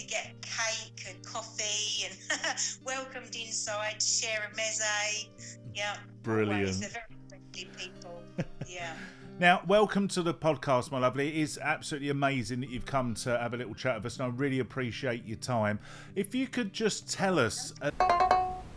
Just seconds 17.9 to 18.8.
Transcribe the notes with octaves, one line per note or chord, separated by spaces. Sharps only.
F#4
F4
F#4
F#4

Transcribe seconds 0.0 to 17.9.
get cake and coffee and welcomed inside to share a meze. Yeah, Brilliant. always. They're very friendly people. Yeah. Now, welcome to the podcast, my lovely. It is absolutely amazing that you've come to have a little chat with us, and I really appreciate your time. If you could just tell us a